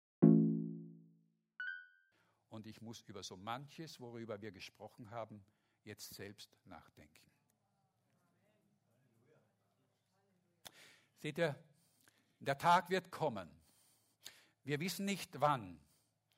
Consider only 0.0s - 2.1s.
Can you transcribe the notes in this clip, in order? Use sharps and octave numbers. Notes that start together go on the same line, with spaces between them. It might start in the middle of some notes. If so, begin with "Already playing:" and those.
E3 A3 C#4 F4
F#6
G6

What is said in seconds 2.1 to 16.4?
und ich muss über so manches, worüber wir gesprochen haben, jetzt selbst nachdenken. Seht ihr, der Tag wird kommen. Wir wissen nicht wann,